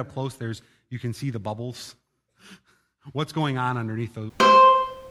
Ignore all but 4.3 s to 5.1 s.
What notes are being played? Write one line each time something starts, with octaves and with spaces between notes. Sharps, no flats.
C5